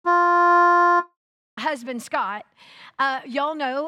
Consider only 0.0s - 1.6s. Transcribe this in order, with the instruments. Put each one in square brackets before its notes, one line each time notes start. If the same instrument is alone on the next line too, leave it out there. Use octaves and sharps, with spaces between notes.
[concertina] F4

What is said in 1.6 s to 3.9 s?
husband Scott. Uh, y'all know